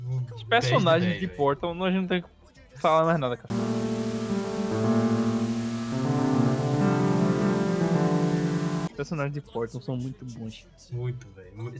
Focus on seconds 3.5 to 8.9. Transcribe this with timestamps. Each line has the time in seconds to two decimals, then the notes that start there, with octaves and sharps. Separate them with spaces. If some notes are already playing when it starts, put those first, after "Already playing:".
Already playing: A#2 G3
3.59 A3
4.30 G3
4.44 A3
4.57 G3
4.71 A2
4.84 A#2
5.92 C3
6.05 D3
6.18 C3
6.33 A#2
6.46 C3
6.59 D3
6.73 D3
6.81 G3
6.86 F3
7.00 G3
7.13 A3
7.22 G3
7.26 F3
7.41 G3
7.54 G3
7.68 F3
7.81 E3
7.95 D3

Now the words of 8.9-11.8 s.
Os personagens de Portal são muito bons. Muito, velho.